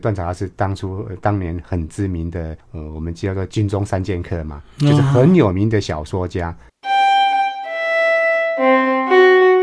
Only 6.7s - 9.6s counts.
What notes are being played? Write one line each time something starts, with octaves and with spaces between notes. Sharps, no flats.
G5
E5
C4
F#4